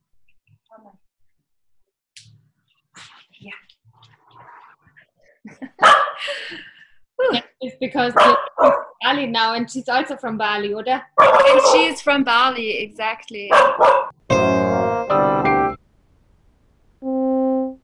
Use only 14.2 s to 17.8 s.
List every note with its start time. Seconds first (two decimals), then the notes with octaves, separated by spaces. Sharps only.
14.30 A1 F#2 C5
14.69 A#3
15.10 C2 B2 D3 G3 D5 D#6 E6
15.44 D2 G4 C7 D7
17.04 C4